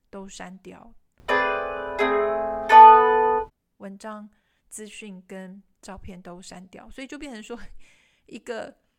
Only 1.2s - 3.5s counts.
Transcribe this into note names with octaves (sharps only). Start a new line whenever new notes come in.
A3 C4 G#4 B4 D5
A3 C4 G#4
B3 D4 A4 B4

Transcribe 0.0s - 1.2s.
都删掉，